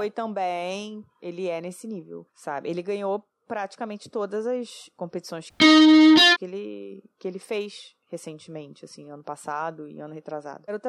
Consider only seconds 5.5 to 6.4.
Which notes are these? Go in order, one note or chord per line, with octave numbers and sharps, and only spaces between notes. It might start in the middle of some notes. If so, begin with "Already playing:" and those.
D#4
F4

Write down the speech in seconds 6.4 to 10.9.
que ele, que ele fez recentemente, assim, ano passado e ano retrasado. O garoto